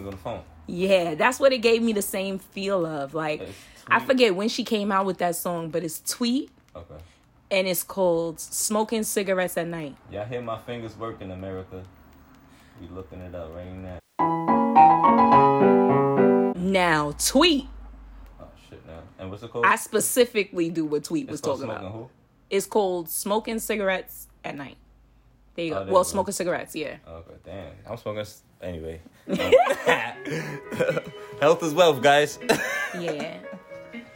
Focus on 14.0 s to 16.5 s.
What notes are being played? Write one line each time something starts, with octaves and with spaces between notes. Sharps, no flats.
E3 G#5 B5
A#3 C#4 G#5 B5
E3 G5 A#5
G#5 B5
A#3 C#4 A#5 C#6
G#5 B5
C#3 G#5 B5
G3 B3
C#3
G3 B3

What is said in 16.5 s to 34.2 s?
Now, Tweet, Oh shit, now. And what's it called? I specifically do what Tweet was it's called talking about. who? It's called Smoking Cigarettes at Night. There you Oh, go. there well, smoking cigarettes, yeah. Okay, damn. I'm smoking. Anyway. Health is wealth, guys. Yeah.